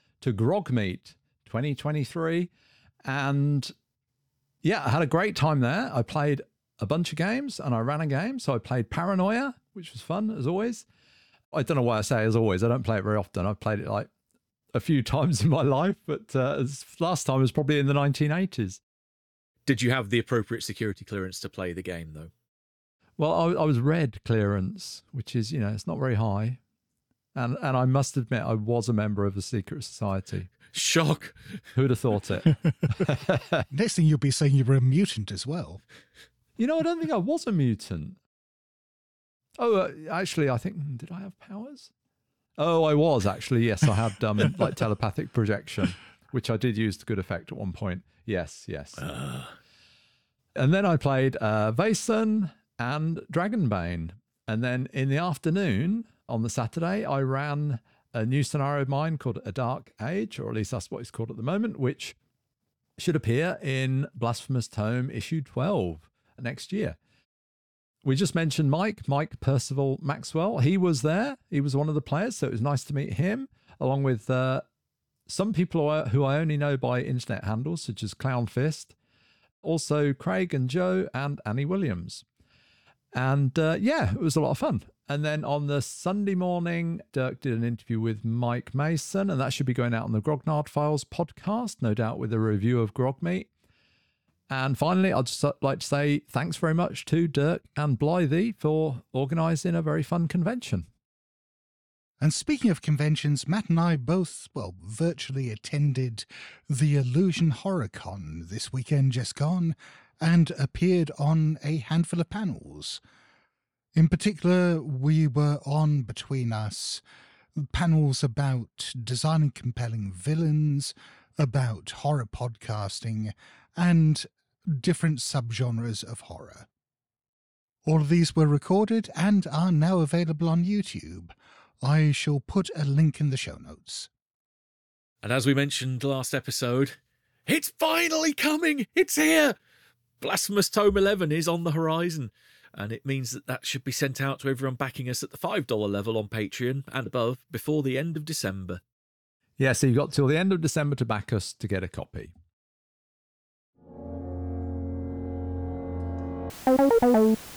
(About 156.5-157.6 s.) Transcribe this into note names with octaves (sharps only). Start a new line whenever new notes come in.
C4
C#4
A#4
B3
A3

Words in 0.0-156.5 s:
to Grogmeet 2023. And yeah, I had a great time there. I played a bunch of games and I ran a game. So I played Paranoia, which was fun as always. I don't know why I say as always. I don't play it very often. I've played it like a few times in my life, but uh, last time was probably in the 1980s. Did you have the appropriate security clearance to play the game, though? Well, I, I was red clearance, which is, you know, it's not very high. And, and I must admit, I was a member of a secret society. Shock! Who'd have thought it? Next thing you'll be saying you were a mutant as well. You know, I don't think I was a mutant. Oh, uh, actually, I think hmm, did I have powers? Oh, I was actually. Yes, I had um, like telepathic projection, which I did use to good effect at one point. Yes, yes. And then I played uh, Vaesen and Dragonbane. And then in the afternoon on the Saturday, I ran a new scenario of mine called A Dark Age, or at least that's what it's called at the moment, which should appear in Blasphemous Tome issue 12 next year. We just mentioned Mike, Mike Percival Maxwell. He was there. He was one of the players, so it was nice to meet him, along with uh, some people who I, only know by internet handles, such as Clown Fist, also Craig and Joe and Annie Williams. And uh, yeah, it was a lot of fun. And then on the Sunday morning, Dirk did an interview with Mike Mason, and that should be going out on the Grognard Files podcast, no doubt with a review of Grogmeet. And finally, I'd just like to say thanks very much to Dirk and Blythe for organising a very fun convention. And speaking of conventions, Matt and I both, well, virtually attended the Illusion HorrorCon this weekend just gone and appeared on a handful of panels. In particular, we were on between us panels about designing compelling villains, about horror podcasting, and different subgenres of horror. All of these were recorded and are now available on YouTube. I shall put a link in the show notes. And as we mentioned last episode, it's finally coming! It's here! Blasphemous Tome 11 is on the horizon, and it means that that should be sent out to everyone backing us at the $5 level on Patreon and above before the end of December. Yeah, so you've got till the end of December to back us to get a copy.